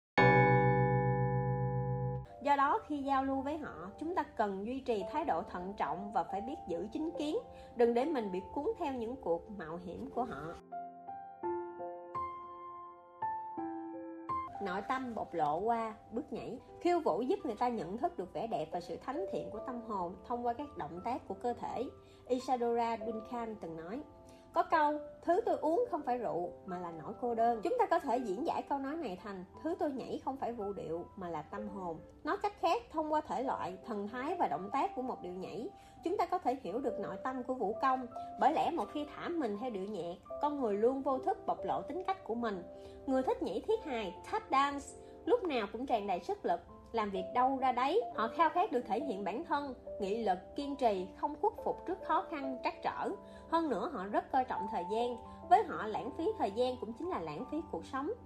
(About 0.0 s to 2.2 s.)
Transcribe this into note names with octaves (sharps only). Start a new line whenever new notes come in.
B1 C3 B4 G#5 A6 C#7